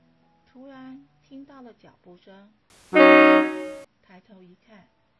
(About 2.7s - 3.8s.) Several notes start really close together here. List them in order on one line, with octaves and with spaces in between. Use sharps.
F#3 D#4 C#4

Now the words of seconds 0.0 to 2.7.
突然听到了脚步声，